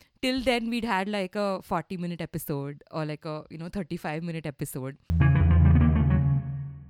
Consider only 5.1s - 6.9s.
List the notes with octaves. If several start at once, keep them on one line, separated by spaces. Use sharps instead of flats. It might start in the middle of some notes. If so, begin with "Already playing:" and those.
Already playing: E2
C#3 E3
E3
E2
F3
C#3 G3
B3
D#2 A#3
A3
C#3
F#3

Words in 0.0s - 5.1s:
till then we'd had like a 40 minute episode or like a you know 35 minute episode.